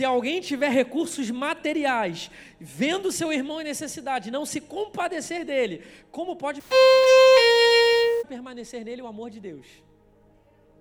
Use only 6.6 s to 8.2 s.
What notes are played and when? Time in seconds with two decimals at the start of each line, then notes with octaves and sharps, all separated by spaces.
6.71 C5
7.05 C5
7.37 A#4